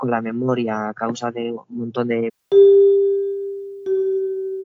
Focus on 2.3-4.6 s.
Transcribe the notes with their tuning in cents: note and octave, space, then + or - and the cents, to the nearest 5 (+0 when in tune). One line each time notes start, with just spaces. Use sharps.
G4 +20
G4 -40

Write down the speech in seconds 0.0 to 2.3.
con la memoria a causa de un montón de